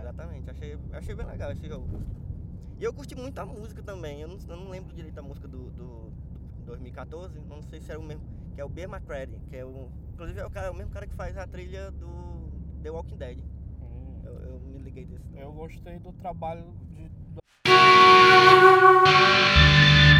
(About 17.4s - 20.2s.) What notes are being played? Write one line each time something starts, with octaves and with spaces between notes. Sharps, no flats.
E4 F#4 A#4
D3 G3
D2 A6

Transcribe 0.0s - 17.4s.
exatamente. Achei, achei bem legal esse jogo. E eu curti muito a música também. Eu não, eu não lembro direito da música do, do, do 2014. Não sei se era o mesmo. Que é o B. McCready, que é o. Inclusive é o, cara, é o mesmo cara que faz a trilha do The Walking Dead. Hum. Eu, eu me liguei desse. Eu gostei do trabalho de,